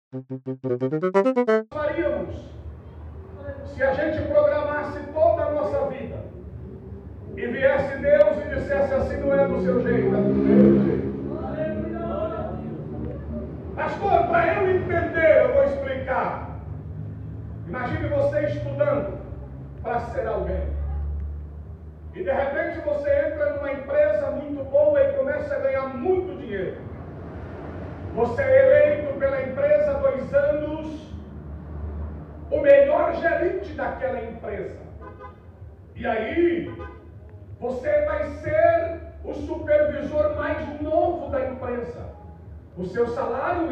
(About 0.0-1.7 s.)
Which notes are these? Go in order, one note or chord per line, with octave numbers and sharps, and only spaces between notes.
C3
C3
C3
C3
B2
C3
D#3
F#3
G3
C4
B3
A3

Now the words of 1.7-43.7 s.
faríamos? se a gente programasse toda a nossa vida e viesse Deus e dissesse assim, não é do seu jeito, é do meu jeito. Pastor, para eu entender, eu vou explicar. Imagine você estudando para ser alguém. E de repente você entra numa empresa muito boa e começa a ganhar muito dinheiro. Você é eleito pela empresa dois anos o melhor gerente daquela empresa. E aí, você vai ser o supervisor mais novo da empresa. O seu salário